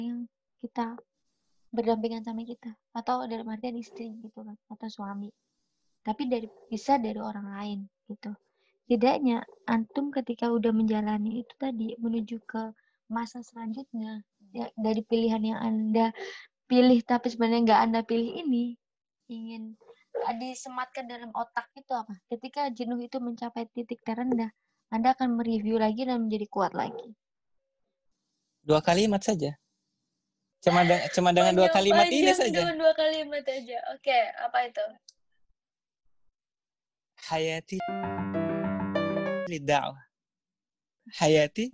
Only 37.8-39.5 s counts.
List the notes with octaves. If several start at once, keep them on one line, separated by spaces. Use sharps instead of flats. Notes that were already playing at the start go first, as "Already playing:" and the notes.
Already playing: F5
G3
G2
G2
E3 E5
G3
G2
G2
E3 D5
G3
D5
C#5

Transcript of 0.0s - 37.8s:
yang kita berdampingan sama kita. Atau dalam artian istri gitu kan atau suami. Tapi dari bisa dari orang lain gitu. Tidaknya antum ketika udah menjalani itu tadi menuju ke masa selanjutnya ya, dari pilihan yang Anda pilih tapi sebenarnya nggak Anda pilih ini ingin disematkan dalam otak itu apa? Ketika jenuh itu mencapai titik terendah, Anda akan mereview lagi dan menjadi kuat lagi. Dua kalimat saja. Cuma, de cuma dengan dua kalimat ini saja. Cuma dua kalimat aja. Oke, apa itu? Hayati